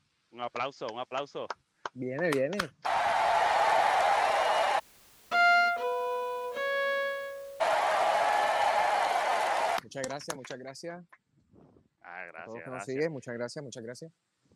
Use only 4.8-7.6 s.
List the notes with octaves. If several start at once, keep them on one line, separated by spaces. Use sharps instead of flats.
F5
B4
C#5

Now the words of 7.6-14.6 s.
Muchas gracias, muchas gracias. Ah, A todos gracias, nos siguen, muchas gracias, muchas gracias.